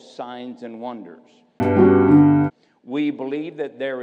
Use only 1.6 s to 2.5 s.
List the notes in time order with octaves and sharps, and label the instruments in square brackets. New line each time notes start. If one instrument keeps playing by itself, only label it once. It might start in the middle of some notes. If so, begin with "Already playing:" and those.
Already playing: [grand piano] G2 B2
[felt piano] G3 C#4 F#4
D3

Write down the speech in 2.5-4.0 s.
We believe that there